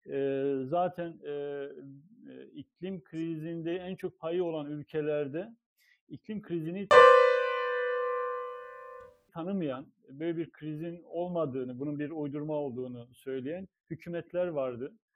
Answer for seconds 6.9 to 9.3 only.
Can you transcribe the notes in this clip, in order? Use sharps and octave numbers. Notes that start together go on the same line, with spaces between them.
B4 C5 D5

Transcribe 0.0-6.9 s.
zaten e, e, iklim krizinde en çok payı olan ülkelerde iklim krizini